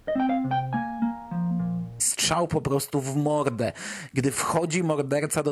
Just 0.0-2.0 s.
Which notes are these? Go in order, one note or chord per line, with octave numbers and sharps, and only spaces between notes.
D#5
C4 G5
F5
C3
G5
A#3 G#5
A#3
F3
A#2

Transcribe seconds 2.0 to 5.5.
strzał po prostu w mordę. Gdy wchodzi morderca do